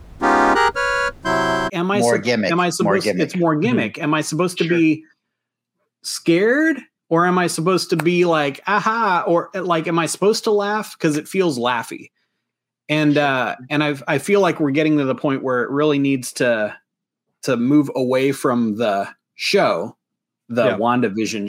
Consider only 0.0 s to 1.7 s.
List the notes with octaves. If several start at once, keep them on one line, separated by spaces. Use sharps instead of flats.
G#3 B3 C#4 D#4 F4 G4
G4 G#4 A#4 A#5 F#6
B4 C#5 F6
C3 F#3 E4 C6 G6